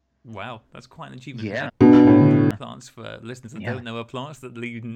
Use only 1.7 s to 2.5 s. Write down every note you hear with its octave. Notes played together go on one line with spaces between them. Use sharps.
B2 D4
A2
D3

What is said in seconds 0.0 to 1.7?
Wow, that's quite an achievement. Yeah.